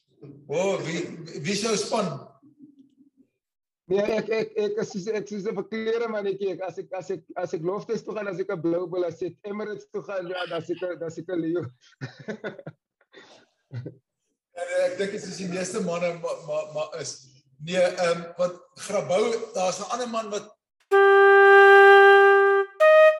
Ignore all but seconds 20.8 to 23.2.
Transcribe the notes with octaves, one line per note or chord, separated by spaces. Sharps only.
G4
D#5